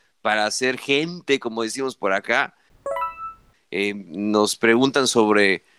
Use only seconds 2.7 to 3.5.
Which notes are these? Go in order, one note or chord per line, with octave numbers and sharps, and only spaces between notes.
C#5
E5
B5
E6